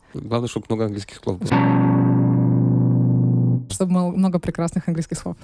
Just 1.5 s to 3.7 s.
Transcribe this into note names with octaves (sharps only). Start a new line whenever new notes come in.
B2 F3 G3 C#4 A5 A#5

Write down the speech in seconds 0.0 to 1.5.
Главное, чтобы много английских слов было.